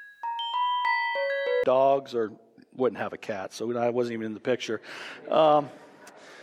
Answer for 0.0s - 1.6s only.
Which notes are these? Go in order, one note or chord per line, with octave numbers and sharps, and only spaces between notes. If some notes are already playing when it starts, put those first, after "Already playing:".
Already playing: G#6
A#5
G7
B5
A#5 B6
C#5
G#6
B4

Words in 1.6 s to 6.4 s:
dogs or wouldn't have a cat, so I wasn't even in the picture. Um,